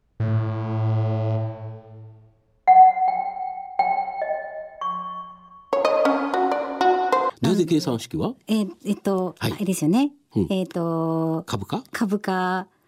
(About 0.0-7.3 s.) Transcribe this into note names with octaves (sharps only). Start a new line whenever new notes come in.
A2
F#5
G5
G5
D#5
C#6
C#5
D#5
C#4
F#4
D5
F#4
C5